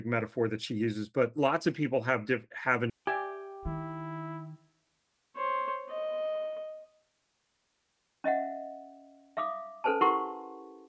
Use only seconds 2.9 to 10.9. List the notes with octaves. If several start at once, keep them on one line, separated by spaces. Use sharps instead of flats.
G4 D5 E5 G#5
D#3 E4
C5 C#5
D#5
C#4 D#5 E5 F#5
E5 F5 D6 D#6
C#4 A4 B4 C5 G#5 A5
E4 G4 A#4 F#5 C6 C#6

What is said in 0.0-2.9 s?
metaphor that she uses, but lots of people have diff- have an